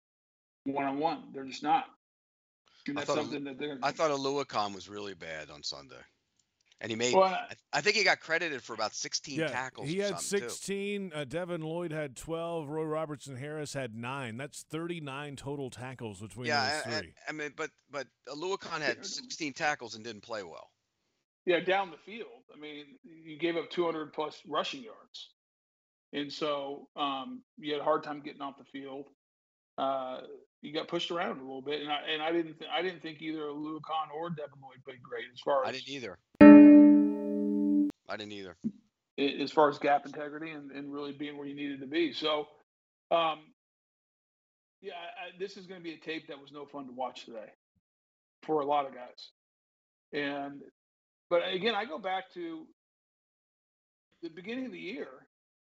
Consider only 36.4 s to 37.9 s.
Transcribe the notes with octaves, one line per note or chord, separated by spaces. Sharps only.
G#3 D4